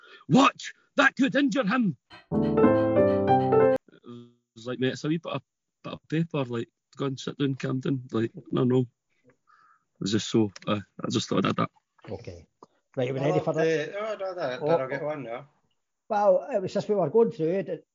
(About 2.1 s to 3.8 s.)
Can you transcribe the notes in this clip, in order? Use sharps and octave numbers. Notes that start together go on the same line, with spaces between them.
E2 D3 A3
A4
A2 A3 C4 C5
G2 G3 C4 D5
C3 G3 C4 G5
A4
C4 C5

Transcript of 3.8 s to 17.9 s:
It was like, mate, it's a wee bit of, bit of paper, like, go and sit down, Camden. Like, no, no. It was just so, uh, I just thought I did that. Okay. Right, you ready for that? Oh, no, that, Oh, that'll get one now. Well, it was just we were going through it.